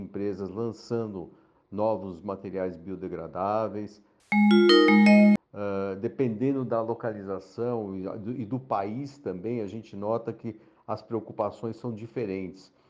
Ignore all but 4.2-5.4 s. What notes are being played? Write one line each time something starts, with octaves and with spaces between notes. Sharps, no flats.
G#3
F4
D#4 A#4
G#3
G#3 D#5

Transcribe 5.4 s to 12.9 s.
Uh, dependendo da localização e do, país também, a gente nota que as preocupações são diferentes.